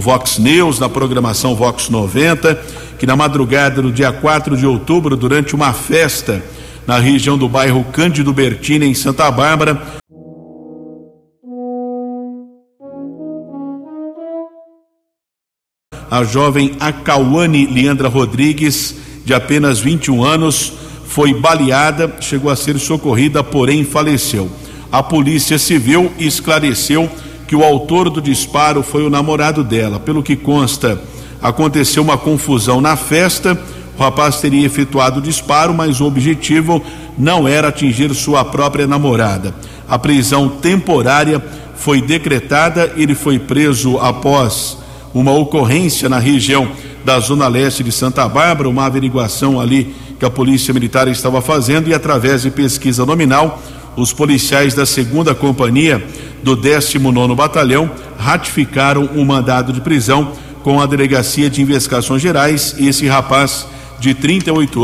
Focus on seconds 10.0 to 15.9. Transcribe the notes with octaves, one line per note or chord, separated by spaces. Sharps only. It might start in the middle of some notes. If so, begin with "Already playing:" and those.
E2 D#3
B3
E2 B2 C#4
D#4
C#4
D#4
E4